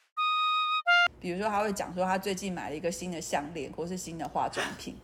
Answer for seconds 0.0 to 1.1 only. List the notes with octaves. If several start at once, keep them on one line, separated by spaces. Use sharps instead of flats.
D#6
F5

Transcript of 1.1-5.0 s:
比如说，他会讲说他最近买了一个新的项链，或是新的化妆品。